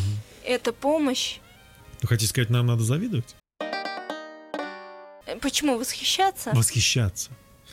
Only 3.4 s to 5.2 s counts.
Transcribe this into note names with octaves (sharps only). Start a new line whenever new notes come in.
G3 A#3 D#4 D#5
G4
G4
F#4
D#4
D#4
G3 D4 F#4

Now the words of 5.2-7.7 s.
Э, Почему восхищаться? Восхищаться,